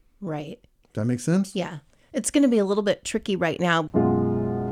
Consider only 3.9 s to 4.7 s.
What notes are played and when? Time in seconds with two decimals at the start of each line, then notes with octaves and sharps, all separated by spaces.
3.94 F#2 B2 G#3 F4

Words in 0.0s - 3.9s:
Right. Does that make sense Yeah. It's going to be a little bit tricky right now.